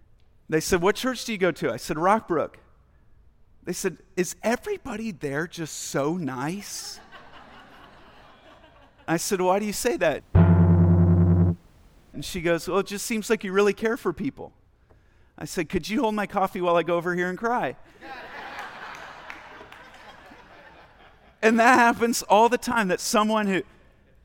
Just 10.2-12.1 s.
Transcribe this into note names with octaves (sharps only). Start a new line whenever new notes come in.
F#2 E3 F3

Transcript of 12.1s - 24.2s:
And she goes, Well, it just seems like you really care for people. I said, Could you hold my coffee while I go over here and cry? and that happens all the time that someone who,